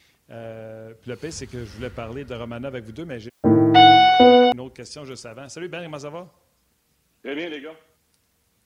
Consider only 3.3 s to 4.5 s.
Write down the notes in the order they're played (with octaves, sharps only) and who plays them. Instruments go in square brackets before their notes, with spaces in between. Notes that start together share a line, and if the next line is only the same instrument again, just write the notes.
[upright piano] A2 D#3
[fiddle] F#5
[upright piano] B3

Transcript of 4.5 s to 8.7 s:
une autre question juste avant. Salut Ben, comment ça va? Très bien, les gars.